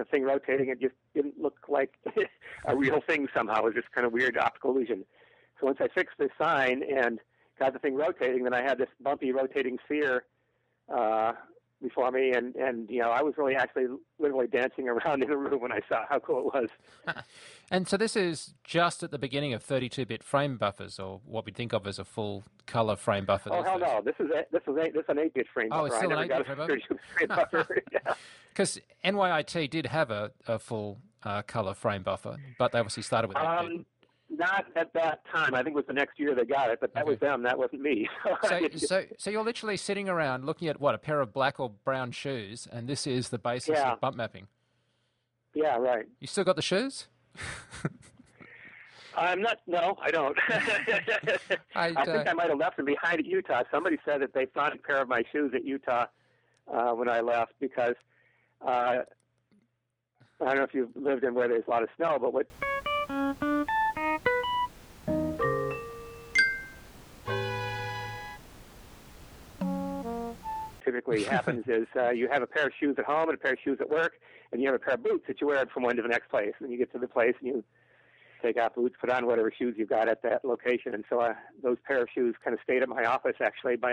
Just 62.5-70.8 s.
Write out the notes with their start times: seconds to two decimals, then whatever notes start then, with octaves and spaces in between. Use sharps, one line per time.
62.62 C#5
62.86 D5
63.09 C#4
63.42 D4
63.68 A5
63.97 D#4
64.26 B4
64.43 B5
65.08 E2 D#4 D#5
65.39 C#3 A#4 C5 D6 A#6
65.71 E7
66.35 G6 C7
67.28 A2 G4 B4 C#5 G#5 B5
69.61 F#3 C#4
70.03 A#3
70.45 A5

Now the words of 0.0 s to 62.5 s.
at the thing rotating, it just didn't look like a real thing somehow. It was just kind of weird optical illusion. So once I fixed the sign and got the thing rotating, then I had this bumpy rotating sphere uh, before me, and and you know I was really actually literally dancing around in the room when I saw how cool it was. and so this is just at the beginning of 32-bit frame buffers, or what we think of as a full color frame buffer. Oh hell days. no! This is a, this is a, this is an 8-bit frame oh, buffer. it's still an 8-bit frame buffer. Because yeah. NYIT did have a, a full uh, color frame buffer, but they obviously started with 8-bit. Um, not at that time. I think it was the next year they got it, but that Okay. was them. That wasn't me. So, so, so you're literally sitting around looking at what a pair of black or brown shoes, and this is the basis Yeah. of bump mapping. yeah, right. You still got the shoes? I'm not. No, I don't. I, think uh, I might have left them behind at Utah. Somebody said that they found a pair of my shoes at Utah uh, when I left because uh, I don't know if you've lived in where there's a lot of snow, but what